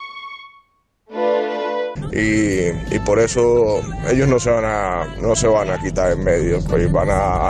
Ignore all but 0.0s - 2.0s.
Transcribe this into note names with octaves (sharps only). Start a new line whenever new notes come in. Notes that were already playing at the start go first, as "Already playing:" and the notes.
Already playing: C#6
A3 D4 F4 B4
B4